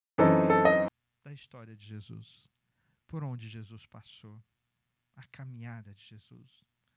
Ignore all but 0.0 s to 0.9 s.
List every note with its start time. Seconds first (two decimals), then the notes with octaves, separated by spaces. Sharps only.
0.18 F#2 E3 C4 D#4 A4
0.50 A4
0.65 D#5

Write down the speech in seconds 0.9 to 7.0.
da história de Jesus. Por onde Jesus passou? A caminhada de Jesus.